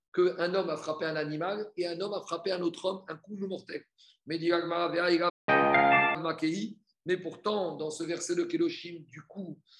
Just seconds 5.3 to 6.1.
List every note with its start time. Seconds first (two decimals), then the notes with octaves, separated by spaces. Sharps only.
5.48 C#2 D#5 G5
5.74 F5
5.92 A5 D6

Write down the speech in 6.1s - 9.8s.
mais pourtant, dans ce verset de Kedoshim, du coup,